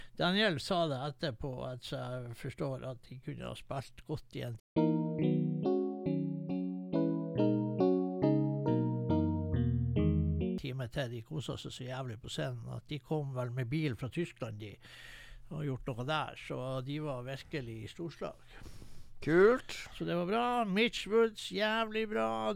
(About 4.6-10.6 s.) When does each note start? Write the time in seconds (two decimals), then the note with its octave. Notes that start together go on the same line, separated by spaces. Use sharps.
4.76 E3 A#3 D#4 A#4
5.19 D#3 F#3 B3
5.63 G#3 C#4 F#4
6.06 D#3 F#3 C#4
6.49 F#3 C#4 F#4
6.93 E3 G#3 C#4 E4 B4
7.35 B2 G#3 D#4 A#4
7.79 F#3 C#4 F#4
8.22 C#3 G#3 D#4 G#4
8.66 B2 F#3 A#3 D#4 A#4
9.09 F#2 E3 A#3 D#4 A#4
9.52 E2 B2 A#3
9.96 E2 D#3 G#3
10.41 F#3 A#3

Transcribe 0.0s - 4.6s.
Daniel sa det etterpå, at jeg forstår at de kunne ha spilt godt i en